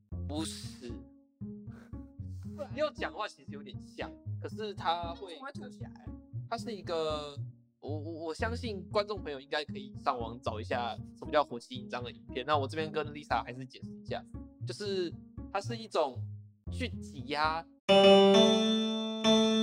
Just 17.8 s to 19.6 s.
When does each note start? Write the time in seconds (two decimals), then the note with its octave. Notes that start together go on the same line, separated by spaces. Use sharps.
17.89 G3
18.04 G3
18.34 A3
19.24 A3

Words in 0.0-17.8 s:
不是，你有讲话其实有点像，可是它会？它是一个，我我我相信观众朋友应该可以上网找一下什么叫火漆印章的影片。那我这边跟 Lisa 还是解释一下，就是它是一种去挤压